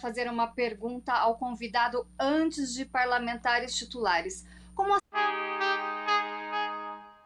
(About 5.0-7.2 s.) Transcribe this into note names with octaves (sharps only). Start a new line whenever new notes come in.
G#3 D#4 G4 G#4
G4
G#4
G#4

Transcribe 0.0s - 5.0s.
fazer uma pergunta ao convidado antes de parlamentares titulares. Como a